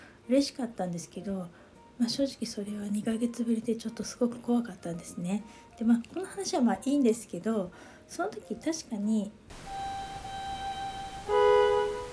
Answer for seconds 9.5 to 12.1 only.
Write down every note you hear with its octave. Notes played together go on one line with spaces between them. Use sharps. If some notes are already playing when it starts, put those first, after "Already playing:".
G5
G5
G#4 B4